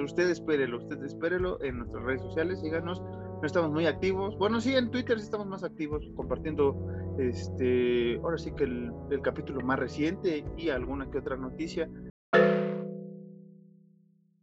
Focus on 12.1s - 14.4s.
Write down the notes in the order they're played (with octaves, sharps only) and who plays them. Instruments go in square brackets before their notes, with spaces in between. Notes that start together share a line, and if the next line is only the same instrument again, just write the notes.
[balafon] E3 G3 F#4 A4 B4 C5